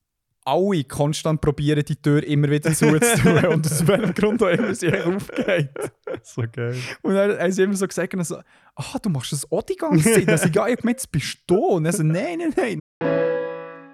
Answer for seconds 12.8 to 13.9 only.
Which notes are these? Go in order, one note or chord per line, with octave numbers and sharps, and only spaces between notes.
E3 C#4